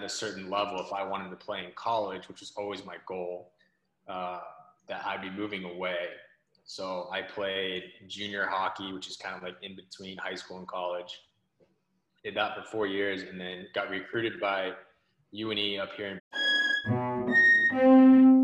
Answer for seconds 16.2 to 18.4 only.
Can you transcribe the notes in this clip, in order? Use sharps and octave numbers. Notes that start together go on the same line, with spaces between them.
G#6
B2
A#6
C4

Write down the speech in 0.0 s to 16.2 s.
a certain level if I wanted to play in college, which was always my goal, uh, that I'd be moving away. So I played junior hockey, which is kind of like in between high school and college did that for four years and then got recruited by UNE up here in